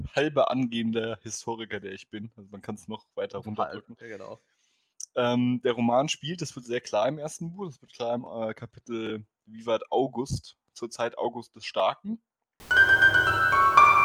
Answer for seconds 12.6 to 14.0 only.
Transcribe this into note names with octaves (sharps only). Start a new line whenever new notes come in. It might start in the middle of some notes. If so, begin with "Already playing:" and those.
F#6
G6
G6
G6
F#6
E6
C#6
D6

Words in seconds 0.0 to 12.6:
halber angehender Historiker, der ich bin. Also man kann es noch weiter runterdrücken. Ja, genau. Ähm, der Roman spielt, das wird sehr klar im ersten Buch, das wird klar im äh, Kapitel Vivat August, zur Zeit August des Starken